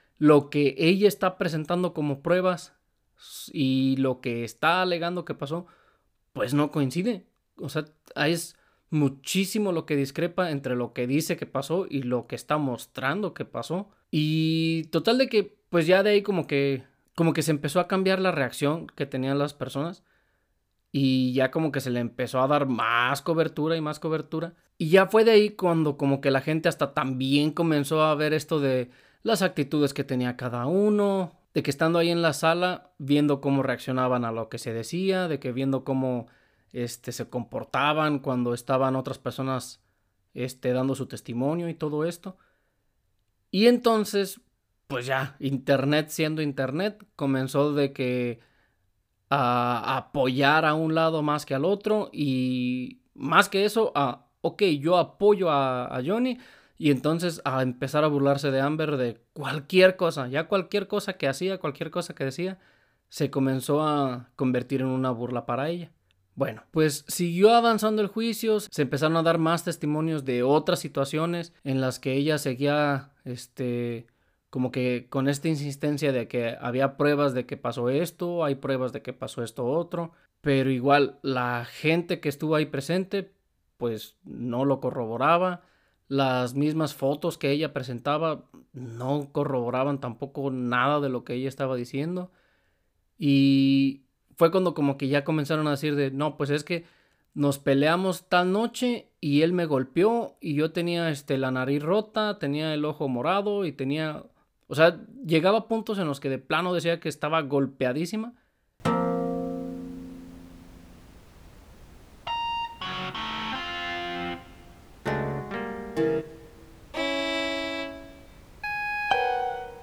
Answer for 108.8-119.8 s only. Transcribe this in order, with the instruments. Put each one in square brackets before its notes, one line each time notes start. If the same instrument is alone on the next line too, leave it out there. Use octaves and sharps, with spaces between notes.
[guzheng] F3 A#3 C4
[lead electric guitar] A#5
C#3 F#3
A3 D#4
C4 F4
[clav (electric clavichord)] C#2 A3 D4 [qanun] G#3 F#4
[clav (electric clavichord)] G3 A#3
[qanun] C#3 E3 [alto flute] A#4
[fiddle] C#4 E4
[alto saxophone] G#5
[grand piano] A#4 B4 C#5 [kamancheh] F#5 [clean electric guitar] G5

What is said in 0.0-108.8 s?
lo que ella está presentando como pruebas y lo que está alegando que pasó, pues no coincide. O sea, es muchísimo lo que discrepa entre lo que dice que pasó y lo que está mostrando que pasó. Y total de que, pues ya de ahí como que, como que se empezó a cambiar la reacción que tenían las personas. Y ya como que se le empezó a dar más cobertura y más cobertura. Y ya fue de ahí cuando como que la gente hasta también comenzó a ver esto de las actitudes que tenía cada uno, de que estando ahí en la sala, viendo cómo reaccionaban a lo que se decía, de que viendo cómo este, se comportaban cuando estaban otras personas este, dando su testimonio y todo esto. Y entonces, pues ya, Internet siendo Internet, comenzó de que a apoyar a un lado más que al otro y más que eso, a, ok, yo apoyo a, Johnny, y entonces a empezar a burlarse de Amber de cualquier cosa, ya cualquier cosa que hacía, cualquier cosa que decía, se comenzó a convertir en una burla para ella. Bueno, pues siguió avanzando el juicio, se empezaron a dar más testimonios de otras situaciones en las que ella seguía, este, como que con esta insistencia de que había pruebas de que pasó esto, hay pruebas de que pasó esto otro, pero igual la gente que estuvo ahí presente pues no lo corroboraba, las mismas fotos que ella presentaba no corroboraban tampoco nada de lo que ella estaba diciendo. Y fue cuando como que ya comenzaron a decir de no, pues es que nos peleamos tal noche y él me golpeó y yo tenía este la nariz rota, tenía el ojo morado y tenía o sea, llegaba a puntos en los que de plano decía que estaba golpeadísima